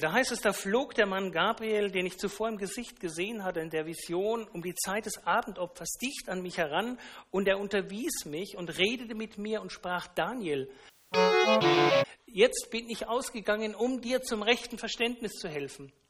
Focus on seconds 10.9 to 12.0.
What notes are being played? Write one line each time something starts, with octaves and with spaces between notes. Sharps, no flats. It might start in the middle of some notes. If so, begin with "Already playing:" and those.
F#3 G#4 A4
F#4
A3 C5
D3 E3 D#4 F4
D3
C3 E3 C#5 D#5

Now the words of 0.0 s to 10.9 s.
Da heißt es, da flog der Mann Gabriel, den ich zuvor im Gesicht gesehen hatte in der Vision, um die Zeit des Abendopfers dicht an mich heran und er unterwies mich und redete mit mir und sprach, Daniel,